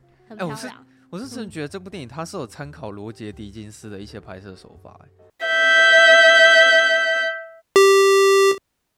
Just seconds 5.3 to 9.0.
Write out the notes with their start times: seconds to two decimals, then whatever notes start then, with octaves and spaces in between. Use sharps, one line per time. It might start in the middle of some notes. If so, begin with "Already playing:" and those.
5.46 E5 G6
7.76 G4